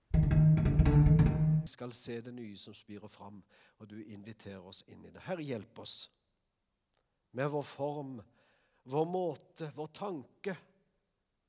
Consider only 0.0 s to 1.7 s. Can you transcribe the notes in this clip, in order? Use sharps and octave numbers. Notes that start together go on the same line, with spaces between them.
D#3
D3
D#3
D#3
D3
D#3
D3
D#3
D3
D#3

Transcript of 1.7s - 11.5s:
skal se det nye som spirer fram, og du inviterer oss inn i det. Herre, hjelp oss med vår form, vår måte, vår tanke,